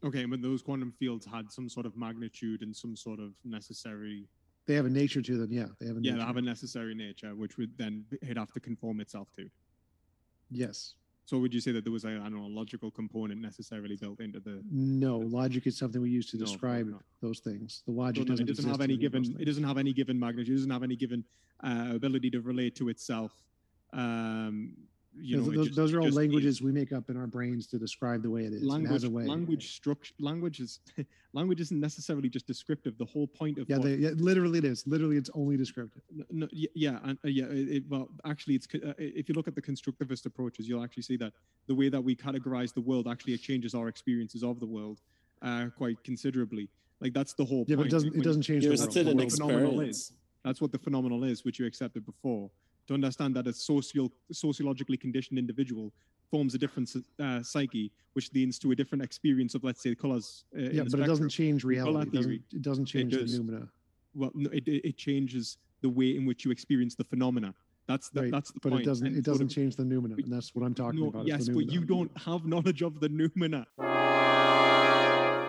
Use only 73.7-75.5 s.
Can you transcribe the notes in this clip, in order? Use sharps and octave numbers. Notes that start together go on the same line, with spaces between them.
C3 C#4 D#4 F4 G#4 D5